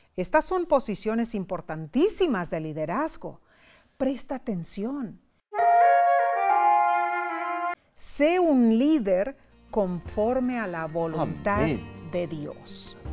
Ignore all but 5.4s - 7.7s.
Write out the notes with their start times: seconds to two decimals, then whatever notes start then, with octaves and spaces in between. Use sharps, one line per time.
5.52 G#4
5.58 A#4 F5
5.81 C#5
6.04 C#5
6.19 A#4
6.34 G4
6.49 F4 G#5
7.29 E4
7.40 F4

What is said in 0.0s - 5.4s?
Estas son posiciones importantísimas de liderazgo. Presta atención.